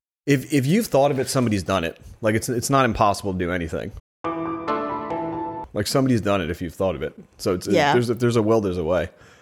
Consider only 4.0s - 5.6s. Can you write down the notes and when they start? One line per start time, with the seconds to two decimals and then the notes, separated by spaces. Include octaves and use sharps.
4.24 E3 D6
4.46 D6
4.67 A3 D4 A4 C6
4.89 B5
5.10 E3 A5
5.33 A5